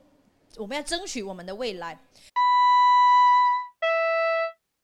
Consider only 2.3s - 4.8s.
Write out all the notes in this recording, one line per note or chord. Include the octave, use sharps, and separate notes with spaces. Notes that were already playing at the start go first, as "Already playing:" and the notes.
B5
E5